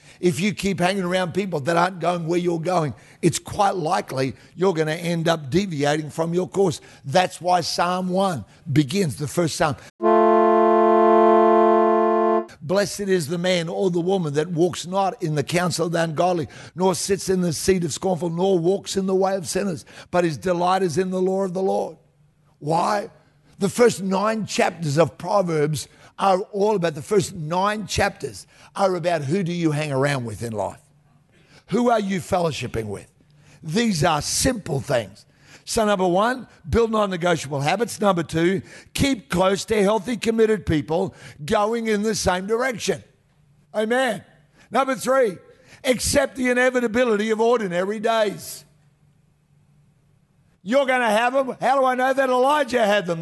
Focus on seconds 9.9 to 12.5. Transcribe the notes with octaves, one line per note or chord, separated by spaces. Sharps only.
A3 F4